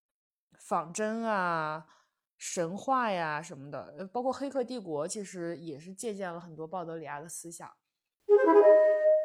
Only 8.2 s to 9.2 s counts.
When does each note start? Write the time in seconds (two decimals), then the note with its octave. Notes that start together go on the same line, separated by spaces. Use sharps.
8.28 G#4
8.37 C5
8.45 E4
8.53 G#4
8.61 D#5